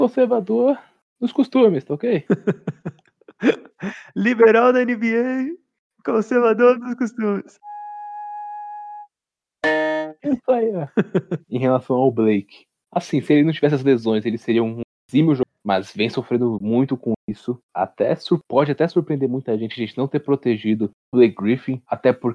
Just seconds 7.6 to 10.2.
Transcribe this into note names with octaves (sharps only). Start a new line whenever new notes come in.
G#5
D#3 D#4 D#5 A6